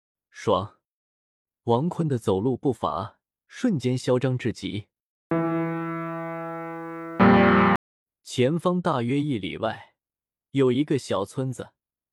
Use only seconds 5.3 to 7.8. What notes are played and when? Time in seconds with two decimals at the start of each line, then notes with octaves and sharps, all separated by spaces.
5.31 E3
7.20 F2 A#2 F3 G3